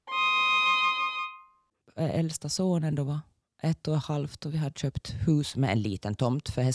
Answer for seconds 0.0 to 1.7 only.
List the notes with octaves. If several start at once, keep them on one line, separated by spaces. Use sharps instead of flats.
C6 D#6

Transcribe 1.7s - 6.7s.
eh, äldsta sonen då var ett och ett halvt och vi hade köpt hus med en liten tomt för jag